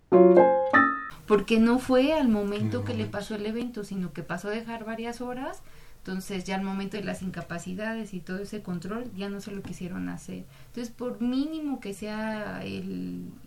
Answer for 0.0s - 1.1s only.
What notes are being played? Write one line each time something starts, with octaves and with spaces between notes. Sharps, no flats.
F#3 F4 C#5
C5 G#5
D#6 E6 A6 A#6